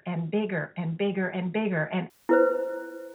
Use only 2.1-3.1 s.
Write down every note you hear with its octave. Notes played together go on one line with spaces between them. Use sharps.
E4 B4 C5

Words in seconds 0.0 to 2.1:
and bigger and bigger and bigger. And